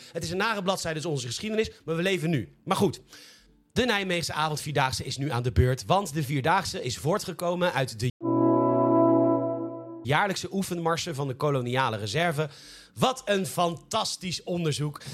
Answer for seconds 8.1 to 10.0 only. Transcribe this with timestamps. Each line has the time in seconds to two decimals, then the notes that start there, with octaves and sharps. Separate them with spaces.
8.24 B2 C#4 E4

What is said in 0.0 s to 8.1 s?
Het is een nare bladzijde dus onze geschiedenis, maar we leven nu. Maar goed. De Nijmeegse avondvierdaagse is nu aan de beurt, want de vierdaagse is voortgekomen uit de